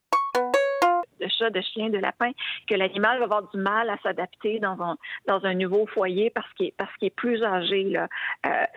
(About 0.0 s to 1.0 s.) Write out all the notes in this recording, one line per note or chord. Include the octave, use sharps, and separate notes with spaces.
C#6
B3
C#5
F4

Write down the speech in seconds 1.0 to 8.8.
de, chat, de chien, de lapin, que l'animal va avoir du mal à s'adapter dans un, dans un nouveau foyer parce qu'il est, parce qu'il est plus âgé. Là. Euh,